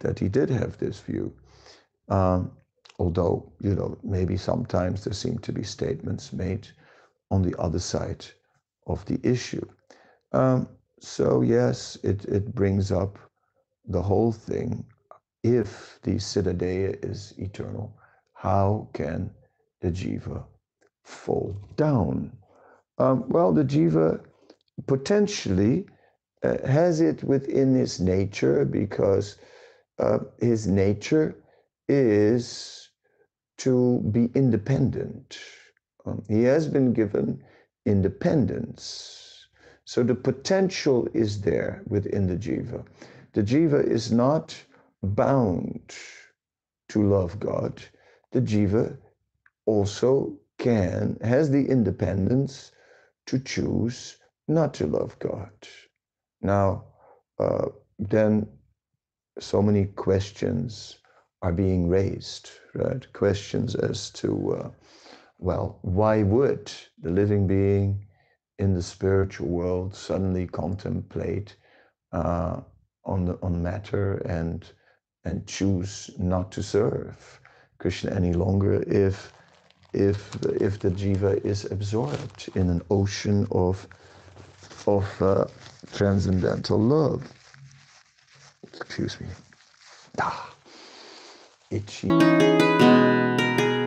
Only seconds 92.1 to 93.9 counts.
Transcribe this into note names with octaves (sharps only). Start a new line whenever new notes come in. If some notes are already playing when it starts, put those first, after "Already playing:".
Already playing: E3 C#4
D#4
G#4
B4
B2 G#3 B3
A#4
G#4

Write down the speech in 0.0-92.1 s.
That he did have this view. Um, although, you know, maybe sometimes there seem to be statements made on the other side of the issue. Um, so, yes, it, it brings up the whole thing. If the Siddhadeha is eternal, how can the Jiva fall down? Um, well, the jiva potentially uh, has it within his nature because uh, his nature is to be independent. Um, he has been given independence. So the potential is there within the jiva. The jiva is not bound to love God. The jiva also can, has the independence to choose not to love God. Now, uh, then so many questions are being raised, right? Questions as to, uh, well, why would the living being in the spiritual world suddenly contemplate uh, on the, on matter and and choose not to serve Krishna any longer if if if the jiva is absorbed in an ocean of of uh, transcendental love. Excuse me. Ah, itchy